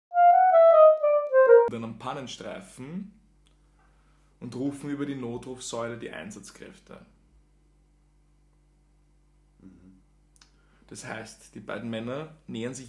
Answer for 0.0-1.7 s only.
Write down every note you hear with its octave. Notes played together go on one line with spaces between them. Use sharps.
F5
F#5
E5
D#5
D5
C5
A#4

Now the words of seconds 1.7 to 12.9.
dann am Pannenstreifen und rufen über die Notrufsäule die Einsatzkräfte. Das heißt, die beiden Männer nähern sich